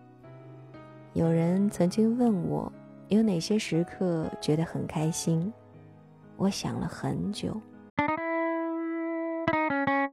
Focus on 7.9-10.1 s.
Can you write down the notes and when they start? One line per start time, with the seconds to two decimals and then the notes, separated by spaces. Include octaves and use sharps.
7.99 D4
8.08 D#4
8.17 E4
9.48 E4
9.53 D#4
9.70 C#4
9.87 C#4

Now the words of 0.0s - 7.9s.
有人曾经问我，有哪些时刻觉得很开心？我想了很久，